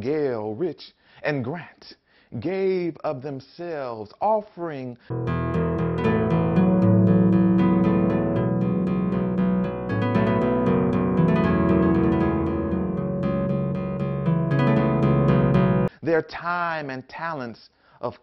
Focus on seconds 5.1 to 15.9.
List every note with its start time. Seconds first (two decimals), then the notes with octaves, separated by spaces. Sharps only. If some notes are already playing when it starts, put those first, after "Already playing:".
Already playing: E1 B2 F#4
5.27 E2
5.54 E1
5.78 E1
5.98 B3
6.04 A1 A3
6.30 A1
6.56 F#3
6.82 A2
7.07 A1
7.32 A1
7.58 C#2 B3
7.84 C#2 A3
8.10 F#3 A3
8.36 B2
8.61 C#2
8.87 C#2
9.12 B1
9.37 B1
9.64 F#3
9.89 A2 C#4
10.01 B3
10.14 B1 A3
10.26 B3
10.41 B1
10.66 F#1
10.93 F#1
11.17 E3
11.28 A3
11.35 B3
11.43 E2 C#4
11.69 F#1
11.82 C#4
11.94 F#1
12.03 A3
12.12 B3
12.20 C#2 C#4
12.46 C#2
12.71 F#3
12.97 C#3
13.23 C#2
13.49 C#2
13.74 C#2
13.99 C#2
14.26 E3
14.51 C#3 C#4
14.59 B3
14.67 A3
14.76 C#2 B3
15.02 C#2
15.28 B1
15.54 B1